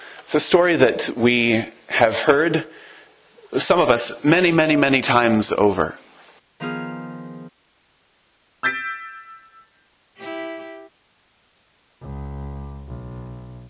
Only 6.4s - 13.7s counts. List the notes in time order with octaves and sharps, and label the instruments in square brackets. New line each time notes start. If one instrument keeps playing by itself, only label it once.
[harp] D#3 F3 B3 F4 G#4 F6
[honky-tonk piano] E6 G6 A6 B6 D7
[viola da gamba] E4 G4
[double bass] C#2
B1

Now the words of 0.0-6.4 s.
It's a story that we have heard, some of us, many, many, many times over.